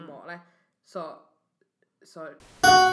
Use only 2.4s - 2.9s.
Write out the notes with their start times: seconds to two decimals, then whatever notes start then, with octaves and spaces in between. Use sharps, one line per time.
2.64 F#4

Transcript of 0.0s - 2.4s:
målet. Så, så